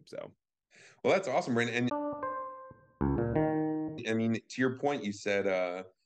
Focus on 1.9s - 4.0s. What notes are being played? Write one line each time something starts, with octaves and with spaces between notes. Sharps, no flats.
D4
C5
C#2
A#2
D#3